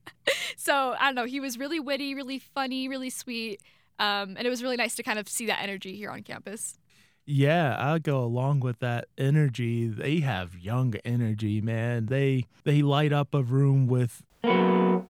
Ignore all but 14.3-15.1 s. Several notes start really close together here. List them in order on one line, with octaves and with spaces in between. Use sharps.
A#3 B3 F#3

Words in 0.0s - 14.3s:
so I don't know, he was really witty, really funny, really sweet. Um, and it was really nice to kind of see that energy here on campus. Yeah, I'll go along with that energy. They have young energy, man. They they light up a room with,